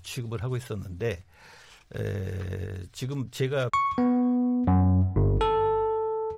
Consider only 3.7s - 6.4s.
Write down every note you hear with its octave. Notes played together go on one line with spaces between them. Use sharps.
C#6
B3
F#2
G1
A4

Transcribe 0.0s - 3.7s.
취급을 하고 있었는데 에, 지금 제가